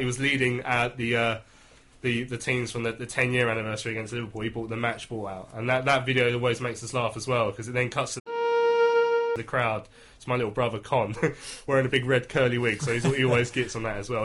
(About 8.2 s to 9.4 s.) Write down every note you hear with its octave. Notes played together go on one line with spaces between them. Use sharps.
A#4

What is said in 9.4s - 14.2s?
the crowd. It's my little brother Con wearing a big red curly wig, so he always gets on that as well.